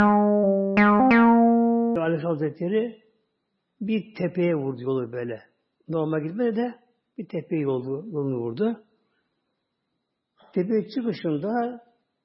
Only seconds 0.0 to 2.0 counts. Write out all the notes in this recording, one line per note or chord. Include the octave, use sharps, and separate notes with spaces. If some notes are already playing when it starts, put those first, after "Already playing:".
Already playing: G#3
G3
G#3
C4
A#3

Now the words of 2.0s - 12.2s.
Aleyhisselam Hazretleri bir tepeye vurdu yolu böyle. Normal gitmedi de bir tepeye yolu, yolunu vurdu. Tepeye çıkışında